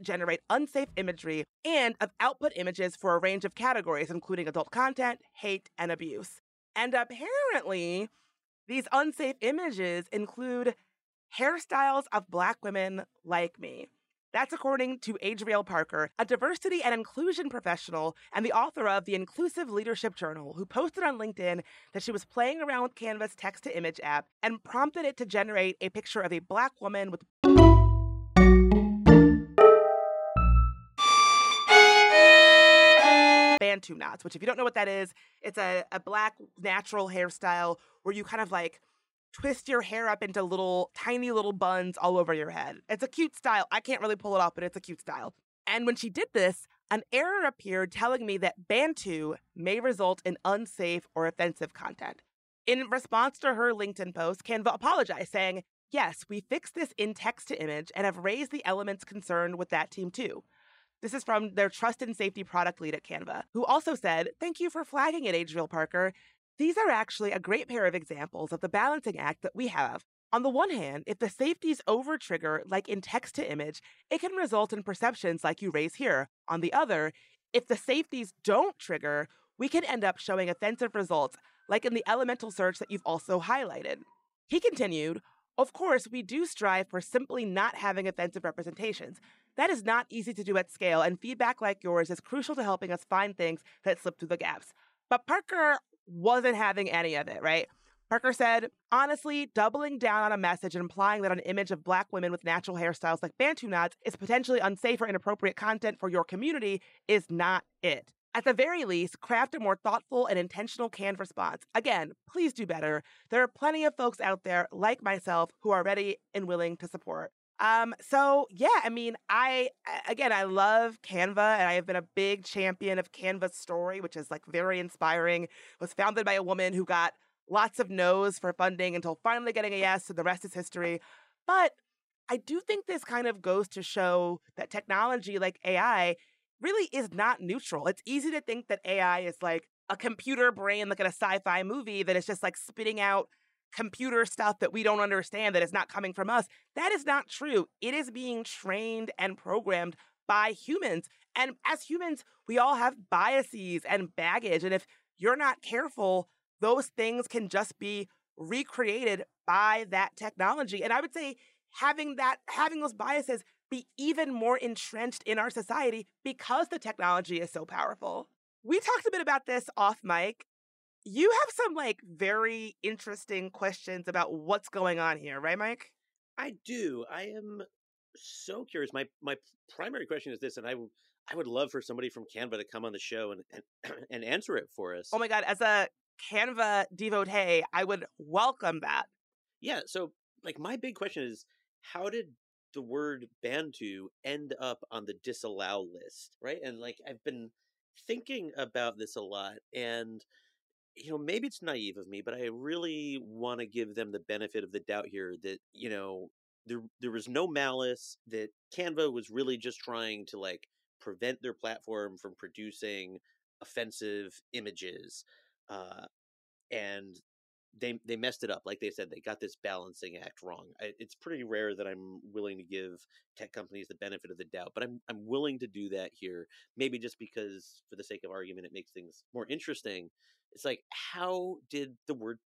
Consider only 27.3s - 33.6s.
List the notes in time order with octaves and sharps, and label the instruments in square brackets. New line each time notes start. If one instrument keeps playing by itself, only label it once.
[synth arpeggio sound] C#4 F#4
A#1 G#2 E4 E5 B5
A#1 F#3 F#4 D6 A#6 C#7
G#3
C#2 E3 A3 D4 A#4 A6
[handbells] G#4 A4 [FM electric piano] D#5 E5 G5
[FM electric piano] A#1 E6
[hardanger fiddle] D6
G#4 F#5
E4 D#5
D4 G#5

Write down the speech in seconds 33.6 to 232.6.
Bantu knots, which, if you don't know what that is, it's a, a black natural hairstyle where you kind of like twist your hair up into little tiny little buns all over your head. It's a cute style. I can't really pull it off, but it's a cute style. And when she did this, an error appeared telling me that Bantu may result in unsafe or offensive content. In response to her LinkedIn post, Canva apologized, saying, Yes, we fixed this in text to image and have raised the elements concerned with that team too. This is from their trust and safety product lead at Canva, who also said, Thank you for flagging it, Adriele Parker. These are actually a great pair of examples of the balancing act that we have. On the one hand, if the safeties over trigger, like in text to image, it can result in perceptions like you raise here. On the other, if the safeties don't trigger, we can end up showing offensive results, like in the elemental search that you've also highlighted. He continued, of course, we do strive for simply not having offensive representations. That is not easy to do at scale, and feedback like yours is crucial to helping us find things that slip through the gaps. But Parker wasn't having any of it, right? Parker said, honestly, doubling down on a message and implying that an image of black women with natural hairstyles like Bantu knots is potentially unsafe or inappropriate content for your community is not it. At the very least, craft a more thoughtful and intentional canned response. Again, please do better. There are plenty of folks out there like myself who are ready and willing to support. Um, so yeah, I mean, I again, I love Canva, and I have been a big champion of Canva's story, which is like very inspiring. It was founded by a woman who got lots of no's for funding until finally getting a yes, and the rest is history. But I do think this kind of goes to show that technology like AI really is not neutral. It's easy to think that AI is like a computer brain, like in a sci fi movie, that is just like spitting out computer stuff that we don't understand that is not coming from us. That is not true. It is being trained and programmed by humans. And as humans, we all have biases and baggage. And if you're not careful, those things can just be recreated by that technology. And I would say having that, having those biases be even more entrenched in our society because the technology is so powerful. We talked a bit about this off mic. You have some like very interesting questions about what's going on here, right, Mike? I do. I am so curious. My my primary question is this, and I I would love for somebody from Canva to come on the show and and, and answer it for oh us. Oh my god, as a Canva devotee, I would welcome that. Yeah. So, like, my big question is, how did the word Bantu end up on the disallow list, right? And like I've been thinking about this a lot and you know, maybe it's naive of me, but I really want to give them the benefit of the doubt here that, you know, there there was no malice, that Canva was really just trying to like prevent their platform from producing offensive images. Uh, and they they messed it up. Like they said, they got this balancing act wrong. I, it's pretty rare that I'm willing to give tech companies the benefit of the doubt, but I'm I'm willing to do that here. Maybe just because, for the sake of argument, it makes things more interesting. It's like, how did the word